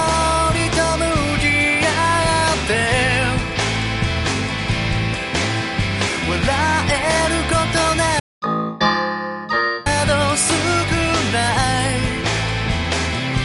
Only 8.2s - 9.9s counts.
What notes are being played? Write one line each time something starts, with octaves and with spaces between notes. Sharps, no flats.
A1 D#6
G#2 F3 G#3 C5 G#5 D6
A#2 A#4 A#5 D#6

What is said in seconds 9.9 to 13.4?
ど少ない。